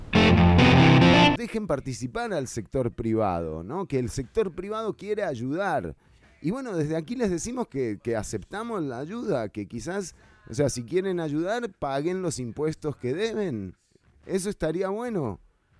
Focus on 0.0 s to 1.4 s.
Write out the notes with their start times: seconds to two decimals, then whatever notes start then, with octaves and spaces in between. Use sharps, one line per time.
0.15 F2 A3
0.37 F2
0.58 C3 B3
0.80 E3
1.01 F3 C4
1.13 D4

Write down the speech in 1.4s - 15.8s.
dejen participar al sector privado, ¿no? que el sector privado quiere ayudar. Y bueno, desde aquí les decimos que, que aceptamos la ayuda, que quizás, o sea, si quieren ayudar, paguen los impuestos que deben. Eso estaría bueno.